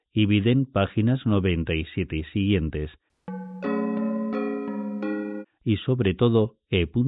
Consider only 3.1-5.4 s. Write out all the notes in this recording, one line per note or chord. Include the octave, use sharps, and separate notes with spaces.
F#3
A3 C#4 G#4 C#5
A3
C#4 G#4 C5
G#3
D#4 G#4 C5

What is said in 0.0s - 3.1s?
Ibiden páginas 97 y siguientes,